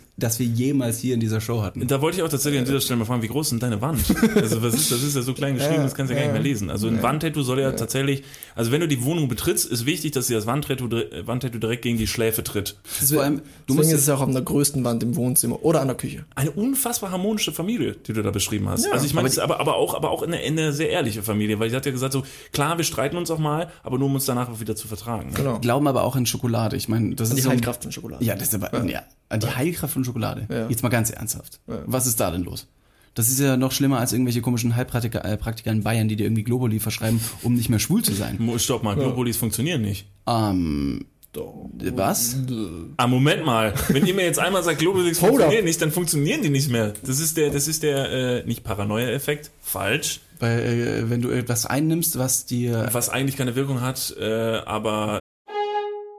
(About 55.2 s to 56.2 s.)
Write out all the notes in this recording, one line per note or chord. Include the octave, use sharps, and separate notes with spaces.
G#4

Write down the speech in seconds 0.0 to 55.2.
das wir jemals hier in dieser Show hatten. Da wollte ich auch tatsächlich an dieser Stelle mal fragen, wie groß ist denn deine Wand? Also was ist, das ist ja so klein geschrieben, das kannst du ja gar nicht mehr lesen. Also ein Wandtattoo soll ja tatsächlich, also wenn du die Wohnung betrittst, ist wichtig, dass dir das Wandtattoo, dir- Wandtattoo direkt gegen die Schläfe tritt. Vor allem, du musst es auch an der größten Wand im Wohnzimmer oder an der Küche. Eine unfassbar harmonische Familie, die du da beschrieben hast. Ja, also ich meine, aber es ist aber, aber auch, aber auch eine, eine sehr ehrliche Familie, weil sie hat ja gesagt so, klar, wir streiten uns auch mal, aber nur um uns danach auch wieder zu vertragen. Genau. glauben aber auch an Schokolade. Ich meine, das An ist die so Heilkraft von Schokolade. Ja, das ist aber ja. an die Heilkraft von Schokolade. Ja. Jetzt mal ganz ernsthaft. Was ist da denn los? Das ist ja noch schlimmer als irgendwelche komischen Heilpraktiker äh, Praktiker in Bayern, die dir irgendwie Globuli verschreiben, um nicht mehr schwul zu sein. Stopp mal, Globulis funktionieren nicht. Ähm, was? Ah, Moment mal. Wenn ihr mir jetzt einmal sagt, Globulis Hold funktionieren nicht, dann funktionieren die nicht mehr. Das ist der, das ist der, äh, nicht Paranoia-Effekt. Falsch. Weil, äh, wenn du etwas einnimmst, was dir Was eigentlich keine Wirkung hat, äh, aber